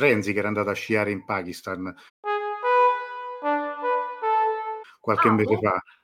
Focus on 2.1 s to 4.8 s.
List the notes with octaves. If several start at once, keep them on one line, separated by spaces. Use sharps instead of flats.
G#4
B4
D4
B4
A4